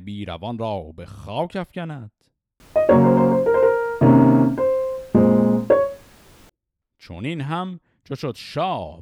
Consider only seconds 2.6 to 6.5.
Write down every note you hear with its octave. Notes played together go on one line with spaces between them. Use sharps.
D#5
C#3 F#3 A#3 C#4 C#5
C5
C5
C5
A#4
C5
A#4
C3 D#3 A#3 C#4
C5
A#2 G#3 C4
C#5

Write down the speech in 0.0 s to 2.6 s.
بی روان را به خاک افکند.